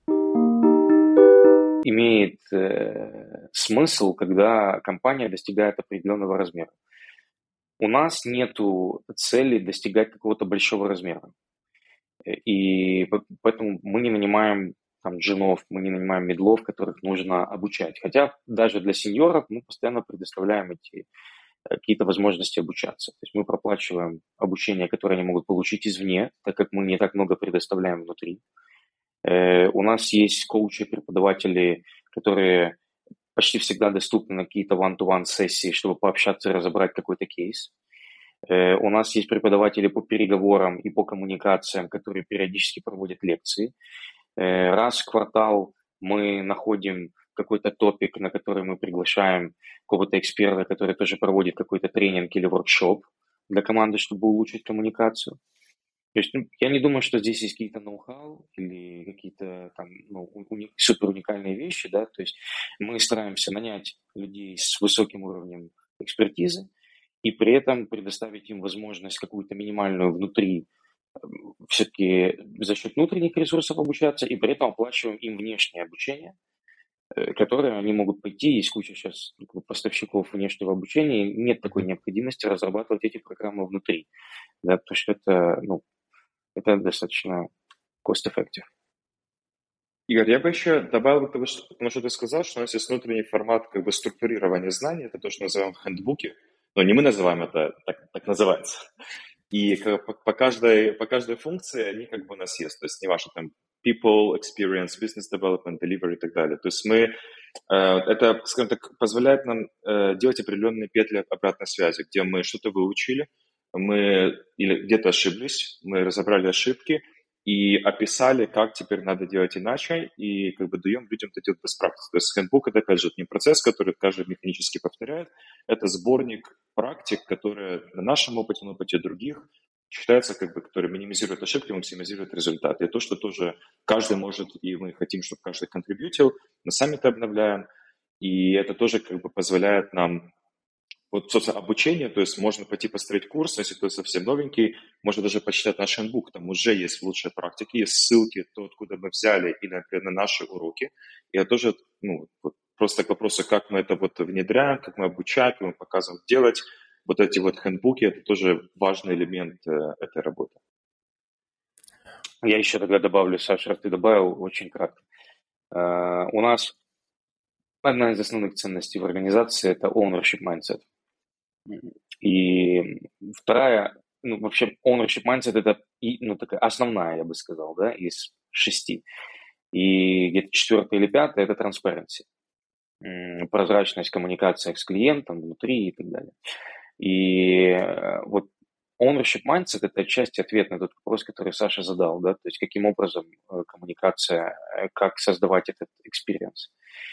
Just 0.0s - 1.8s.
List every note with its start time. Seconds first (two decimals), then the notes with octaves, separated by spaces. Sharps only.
0.08 D#4 G4
0.35 A#3
0.63 D#4 G4
0.89 D#4
1.17 G4 B4
1.45 D#4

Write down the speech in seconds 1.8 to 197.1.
имеет э, смысл, когда компания достигает определенного размера. У нас нет цели достигать какого-то большого размера. И поэтому мы не нанимаем там, джинов, мы не нанимаем медлов, которых нужно обучать. Хотя даже для сеньоров мы постоянно предоставляем эти э, какие-то возможности обучаться. То есть мы проплачиваем обучение, которое они могут получить извне, так как мы не так много предоставляем внутри. Э, у нас есть коучи, преподаватели, которые почти всегда доступны на какие-то one-to-one сессии, чтобы пообщаться и разобрать какой-то кейс. Э, у нас есть преподаватели по переговорам и по коммуникациям, которые периодически проводят лекции. Э, раз в квартал мы находим какой-то топик, на который мы приглашаем какого-то эксперта, который тоже проводит какой-то тренинг или воркшоп для команды, чтобы улучшить коммуникацию. То есть ну, я не думаю, что здесь есть какие-то ноу-хау или какие-то там ну, уни- супер уникальные вещи, да, то есть мы стараемся нанять людей с высоким уровнем экспертизы и при этом предоставить им возможность какую-то минимальную внутри эм, все-таки за счет внутренних ресурсов обучаться, и при этом оплачиваем им внешнее обучение, э, которое они могут пойти. Есть куча сейчас поставщиков внешнего обучения, нет такой необходимости разрабатывать эти программы внутри, да, потому что это, ну, это достаточно cost-effective. Игорь, я бы еще добавил, потому что, потому что ты сказал, что у нас есть внутренний формат как бы структурирования знаний, это то, что называем хендбуки, но не мы называем это, так, так называется. И по, по, каждой, по каждой функции они как бы у нас есть, то есть не ваши там people, experience, business development, delivery и так далее. То есть мы, э, это, скажем так, позволяет нам э, делать определенные петли обратной связи, где мы что-то выучили, мы или где-то ошиблись, мы разобрали ошибки и описали, как теперь надо делать иначе, и как бы даем людям это делать без практики. То есть хендбук это, опять же, не процесс, который каждый механически повторяет, это сборник практик, которые на нашем опыте, на опыте других считается, как бы, который минимизирует ошибки, максимизирует результат. И то, что тоже каждый может, и мы хотим, чтобы каждый контрибьютил, мы сами это обновляем, и это тоже как бы позволяет нам вот, собственно, обучение, то есть можно пойти построить курс, если кто совсем новенький, можно даже почитать наш инбук, там уже есть лучшие практики, есть ссылки, то, откуда мы взяли, и, например, на наши уроки. И это тоже, ну, вот, просто к вопросу, как мы это вот внедряем, как мы обучаем, как мы показываем делать, вот эти вот хендбуки, это тоже важный элемент э, этой работы. Я еще тогда добавлю, Саша, ты добавил очень кратко. Э, у нас одна из основных ценностей в организации– это ownership mindset. И вторая, ну, вообще, ownership mindset– это ну, такая основная, я бы сказал, да, из шести. И где-то четвертая или пятая– это transparency. Прозрачность в коммуникациях с клиентом, внутри и так далее. И э, вот ownership mindset– это отчасти ответ на тот вопрос, который Саша задал, да, то есть каким образом э, коммуникация, э, как создавать этот experience.